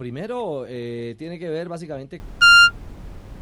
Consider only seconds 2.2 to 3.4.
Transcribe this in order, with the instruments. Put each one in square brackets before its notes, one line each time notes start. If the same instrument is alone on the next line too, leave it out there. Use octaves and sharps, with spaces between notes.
[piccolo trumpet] F6